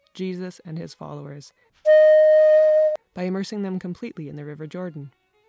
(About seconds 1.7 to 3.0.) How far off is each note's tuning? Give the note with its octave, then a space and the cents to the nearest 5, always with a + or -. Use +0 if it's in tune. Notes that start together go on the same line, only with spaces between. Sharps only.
D#5 -10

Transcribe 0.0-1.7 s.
Jesus and his followers